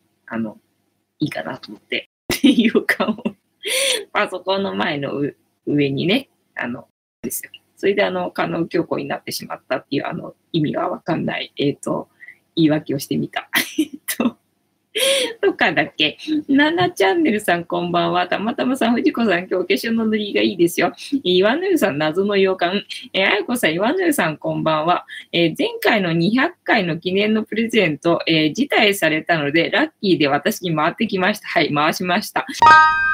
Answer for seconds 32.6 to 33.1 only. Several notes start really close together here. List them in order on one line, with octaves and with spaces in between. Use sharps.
A#5 D#6 G6